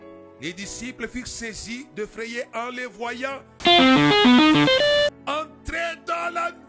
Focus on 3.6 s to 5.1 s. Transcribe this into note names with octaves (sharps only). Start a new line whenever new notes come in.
F4
C4
D3
G#4
B3
D#4
D3
C5
D5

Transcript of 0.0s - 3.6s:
Les disciples furent saisis de frayer en les voyant